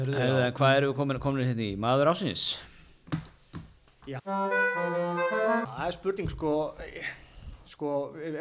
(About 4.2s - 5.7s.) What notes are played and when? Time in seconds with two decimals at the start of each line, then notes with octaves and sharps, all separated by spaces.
4.26 G3
4.51 B4
4.75 F3
4.92 F3
5.17 C5
5.31 A3
5.47 A#3